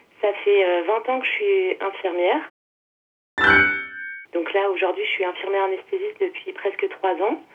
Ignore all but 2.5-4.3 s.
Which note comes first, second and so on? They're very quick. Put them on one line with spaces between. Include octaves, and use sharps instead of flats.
A6 E6 G6 F#6 C#7